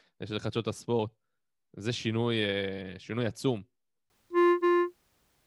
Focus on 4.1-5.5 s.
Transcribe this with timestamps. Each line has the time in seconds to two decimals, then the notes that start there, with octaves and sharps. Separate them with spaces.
4.33 F4
4.63 F4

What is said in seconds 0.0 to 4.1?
של חדשות הספורט. זה שינוי, אה, שינוי עצום